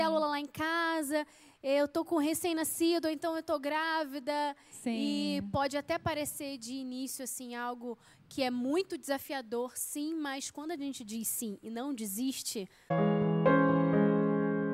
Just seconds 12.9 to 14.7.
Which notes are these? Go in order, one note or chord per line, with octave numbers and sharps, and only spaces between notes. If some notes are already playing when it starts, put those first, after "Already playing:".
Already playing: E3 C#5 F5
G#3
E3
C#4 C5
E3
G#3